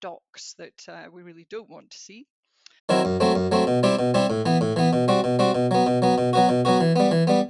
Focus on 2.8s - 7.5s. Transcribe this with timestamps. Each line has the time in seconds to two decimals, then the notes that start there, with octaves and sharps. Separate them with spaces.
2.89 D#3 F#3 C4 E4
3.05 F#2
3.20 F#3 A3 C4
3.35 F#2
3.52 F#3 A3 C4
3.67 B2
3.83 G3 C4 E4 G4
3.99 B2
4.14 G3 C4 E4 G4
4.30 A2
4.46 E3 B3
4.61 A2
4.76 E3 B3
4.93 B2
5.08 G3 C4 F#4
5.24 B2
5.39 G3 C4 F#4
5.55 B2
5.71 F#3 B3
5.87 B2
6.02 F#3 B3
6.18 B2
6.33 F#3 B3 F#4
6.49 B2
6.65 F#3 B3 F#4
6.81 E3
6.96 G3 B3
7.11 E3
7.27 G3 B3